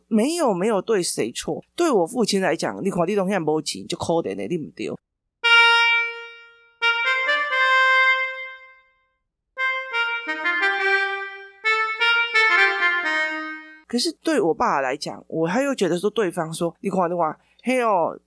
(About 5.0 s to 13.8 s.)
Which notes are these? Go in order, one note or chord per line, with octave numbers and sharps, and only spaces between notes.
A#4
A#4
C5
D5
C5
C5
A#4
D#4
F4
G4
G4
A4
A#4
A4
F4
G4
F4
D#4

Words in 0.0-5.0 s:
没有没有对谁错。对我父亲来讲，你看你东西没钱就抠点的，你不丢。